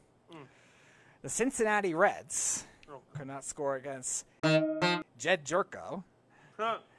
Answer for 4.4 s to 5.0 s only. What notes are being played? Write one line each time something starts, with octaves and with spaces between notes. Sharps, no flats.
D#3
F3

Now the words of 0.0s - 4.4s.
Hmm. The Cincinnati Reds could not score against